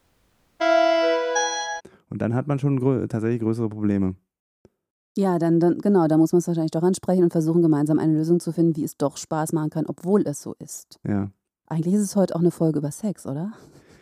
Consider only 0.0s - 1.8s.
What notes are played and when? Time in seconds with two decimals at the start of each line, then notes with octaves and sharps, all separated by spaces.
0.61 E4 F5
1.03 B4
1.35 G#5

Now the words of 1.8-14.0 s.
Und dann hat man schon grö tatsächlich größere Probleme. Ja, dann, dann genau, da muss man es wahrscheinlich doch ansprechen und versuchen, gemeinsam eine Lösung zu finden, wie es doch Spaß machen kann, obwohl es so ist. Ja. Eigentlich ist es heute auch eine Folge über Sex, oder?